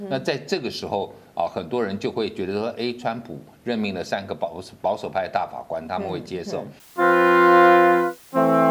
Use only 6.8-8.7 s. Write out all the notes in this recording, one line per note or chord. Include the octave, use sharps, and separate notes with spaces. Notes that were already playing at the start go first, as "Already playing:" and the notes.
F3 C4 F4 B4
E3 A3 C4